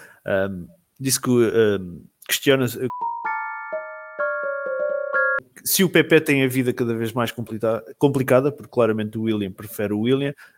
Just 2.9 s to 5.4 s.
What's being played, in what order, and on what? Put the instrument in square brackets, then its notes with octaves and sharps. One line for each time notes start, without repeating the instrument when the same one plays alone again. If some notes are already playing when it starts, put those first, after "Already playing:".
Already playing: [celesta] B5
A#5
[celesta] A5 [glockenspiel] D6 F6 A6 C#7
[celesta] D#5
[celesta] D5 [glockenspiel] C#6 F6 G#6
[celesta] C#5
C5
D5
C#5
[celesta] C5 [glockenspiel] C#6 F6 G#6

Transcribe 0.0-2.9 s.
ahm, disse que questiona